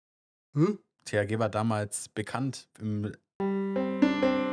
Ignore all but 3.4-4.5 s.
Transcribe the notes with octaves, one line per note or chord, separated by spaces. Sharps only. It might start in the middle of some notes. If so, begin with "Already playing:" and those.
Already playing: G3
C4
D4
C4